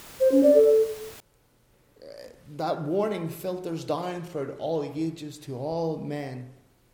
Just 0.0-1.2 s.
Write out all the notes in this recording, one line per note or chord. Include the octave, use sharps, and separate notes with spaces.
C5
C#4
D5
A4